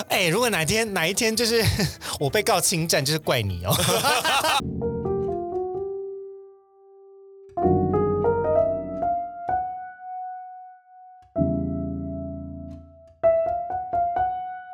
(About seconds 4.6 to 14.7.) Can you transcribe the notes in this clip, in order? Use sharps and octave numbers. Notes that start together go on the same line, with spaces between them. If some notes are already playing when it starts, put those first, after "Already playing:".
Already playing: F1 D#2 C#3 F#3
A#4
G4
F4
F#4
G4
F4
G1 F#2 D#3 F#4
G#4
A#4
D#5
E5
F5
F#5
E2 C#3 E3 G3 E5
E5
F5
F#5
F5
F#5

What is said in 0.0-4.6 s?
哎、如果哪天哪一天就是我被告侵占，就是怪你哦。